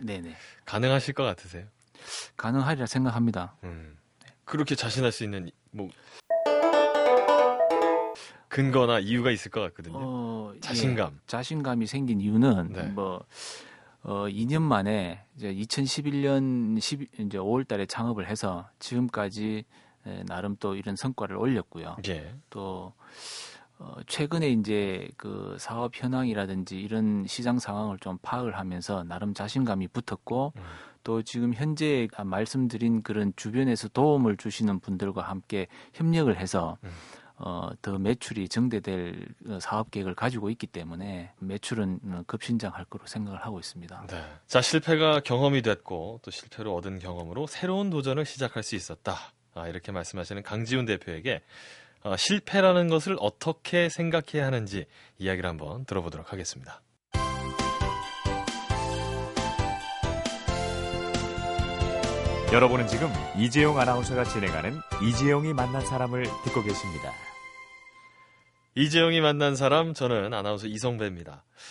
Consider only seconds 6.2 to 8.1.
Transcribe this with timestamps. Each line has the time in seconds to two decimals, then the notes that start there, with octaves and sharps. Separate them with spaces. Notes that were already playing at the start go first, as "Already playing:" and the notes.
6.30 E5
6.46 D4 A4
6.62 E4 G5
6.73 D4
6.79 A4
6.95 D4 G5
7.06 B3
7.11 B4
7.17 G3
7.27 D4 B5
7.38 B3
7.44 B4
7.60 E5
7.70 E3
7.76 A4
7.82 E3
7.93 A5